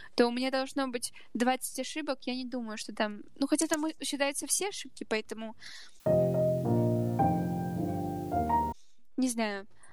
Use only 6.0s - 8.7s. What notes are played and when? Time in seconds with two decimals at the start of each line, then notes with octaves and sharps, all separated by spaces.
6.06 F1 F2 C3 F3 D#5
6.34 D#5
6.63 A#1 A#2 F3 A#3
7.19 F1 F2 D#3 G5
7.75 G1 G2 F3
8.32 D#2 D#3 A#3 F5
8.49 A#5